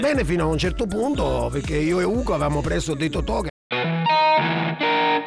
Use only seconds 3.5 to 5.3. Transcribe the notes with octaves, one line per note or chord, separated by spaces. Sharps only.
B2 B4
E3
D#5 A#5
D2 E3
D4 A#4